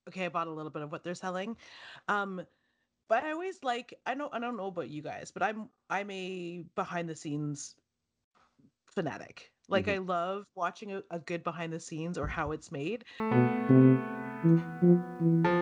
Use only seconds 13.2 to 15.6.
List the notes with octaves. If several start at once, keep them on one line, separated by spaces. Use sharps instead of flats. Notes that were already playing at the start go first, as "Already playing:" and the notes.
Already playing: A3
B2 B3
C3
E3
F3
E3
F3